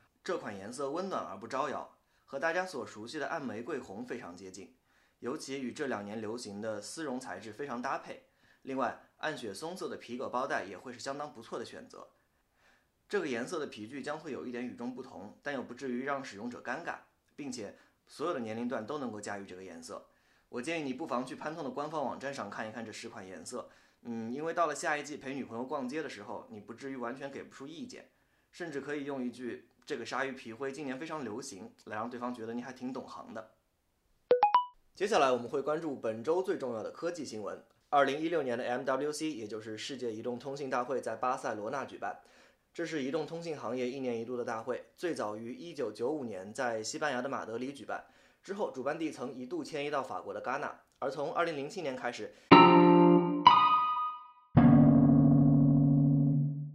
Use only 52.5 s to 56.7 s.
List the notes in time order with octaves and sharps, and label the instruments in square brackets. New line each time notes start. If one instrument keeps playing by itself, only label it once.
[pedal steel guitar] F3 D4 G4 A#5 E6
B5 D#6
[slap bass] D3 A#3 B3 C#4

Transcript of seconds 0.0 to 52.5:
这款颜色温暖而不招摇，和大家所熟悉的暗玫瑰红非常接近，尤其与这两年流行的丝绒材质非常搭配。另外，暗雪松色的皮革包带也会是相当不错的选择。这个颜色的皮具将会有一点与众不同，但又不至于让使用者尴尬，并且所有的年龄段都能够驾驭这个颜色。我建议你不妨去潘通的官方网站上看一看这十款颜色。嗯，因为到了下一季陪女朋友逛街的时候，你不至于完全给不出意见，甚至可以用一句“这个鲨鱼皮灰今年非常流行”来让对方觉得你还挺懂行的。接下来我们会关注本周最重要的科技新闻。二零一六年的 MWC，也就是世界移动通信大会，在巴塞罗那举办。这是移动通信行业一年一度的大会，最早于一九九五年在西班牙的马德里举办，之后主办地曾一度迁移到法国的戛纳，而从二零零七年开始。